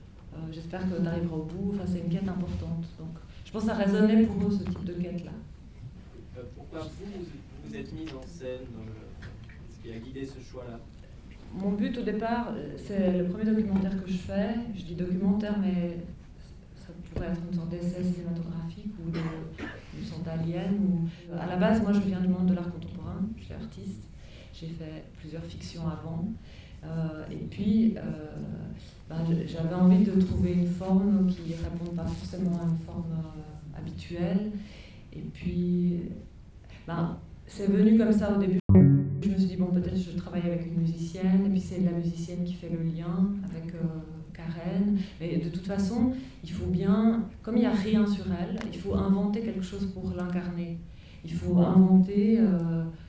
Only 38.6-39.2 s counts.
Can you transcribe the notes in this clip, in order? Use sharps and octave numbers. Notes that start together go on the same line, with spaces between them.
G2
F#3
C#3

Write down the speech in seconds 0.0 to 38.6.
J'espère que tu arriveras au bout. Enfin, c'est une quête importante. Donc, je pense que ça résonnait pour eux ce type de quête là. pourquoi vous vous êtes mise en scène Ce qui a guidé ce choix là mon but au départ, c'est le premier documentaire que je fais. Je dis documentaire, mais ça pourrait être une sorte d'essai cinématographique ou de, une sorte d'alien. Ou... À la base, moi, je viens du monde de l'art contemporain, je suis artiste, j'ai fait plusieurs fictions avant. Euh, et puis, euh, ben, j'avais envie de trouver une forme qui ne réponde pas forcément à une forme euh, habituelle. Et puis, ben, c'est venu comme ça au début.